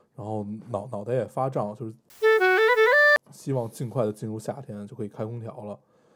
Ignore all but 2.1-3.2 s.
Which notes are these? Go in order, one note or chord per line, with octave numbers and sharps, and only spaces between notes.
A4
F#4
A4
B4
A4
B4
D5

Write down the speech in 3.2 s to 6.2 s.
希望尽快的进入夏天就可以开空调了。